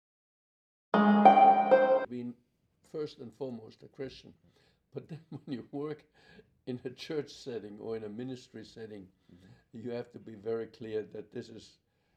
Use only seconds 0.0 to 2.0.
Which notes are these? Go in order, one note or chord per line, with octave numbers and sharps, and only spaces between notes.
G#3
G5
C5